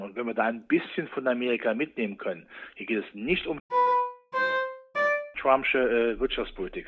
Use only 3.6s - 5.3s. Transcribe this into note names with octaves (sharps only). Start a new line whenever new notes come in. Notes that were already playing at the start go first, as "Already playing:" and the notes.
B4
C5
D5